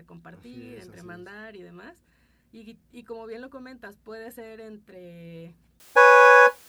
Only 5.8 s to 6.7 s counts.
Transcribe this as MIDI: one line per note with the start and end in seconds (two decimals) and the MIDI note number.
5.96 6.46 71
5.96 6.46 73
5.96 6.46 80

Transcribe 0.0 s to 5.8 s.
compartir, entre mandar y demás. Y, como bien lo comentas, puede ser entre